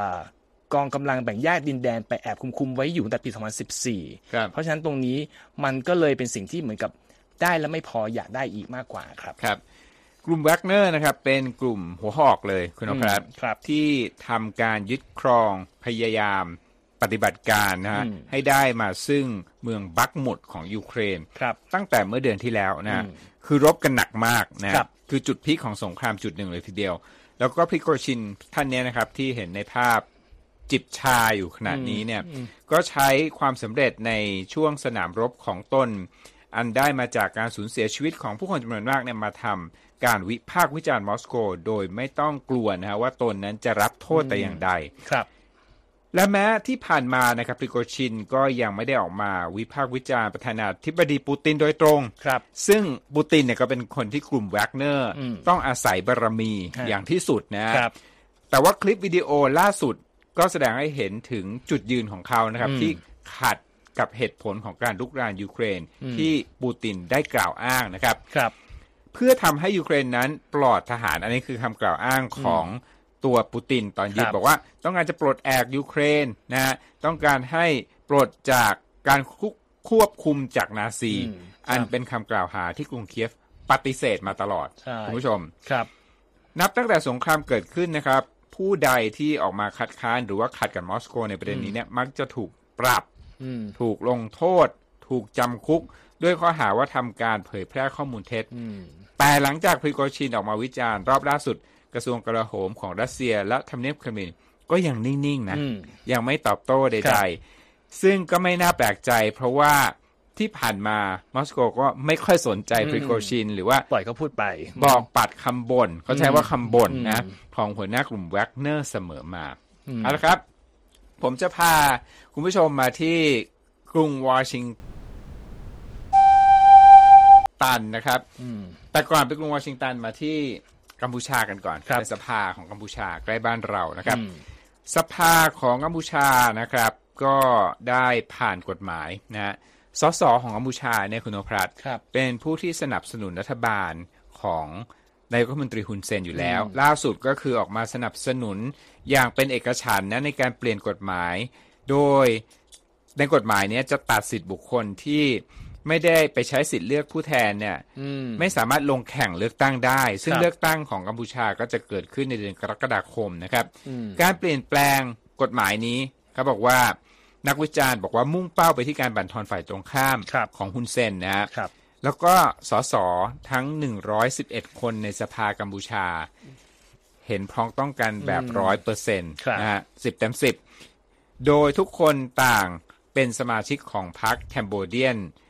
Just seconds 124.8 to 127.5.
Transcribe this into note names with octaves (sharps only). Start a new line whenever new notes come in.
G5